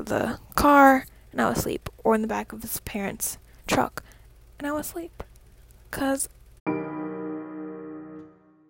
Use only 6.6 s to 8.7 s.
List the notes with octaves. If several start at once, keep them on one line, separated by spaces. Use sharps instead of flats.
B1 D#3 G4 B5 D7